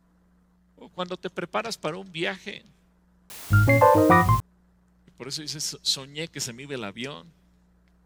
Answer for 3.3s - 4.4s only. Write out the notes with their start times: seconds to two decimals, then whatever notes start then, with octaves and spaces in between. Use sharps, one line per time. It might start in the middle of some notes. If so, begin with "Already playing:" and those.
3.50 G1 G#2 F6
3.67 A#2 C#4 C#5 C7
3.81 B4 C5 D5 A5 C6
3.95 D#4 A#4 C5 D#5
4.10 F3 F#5 B5 D6 D#6 A#6
4.26 G#1 A#2 C6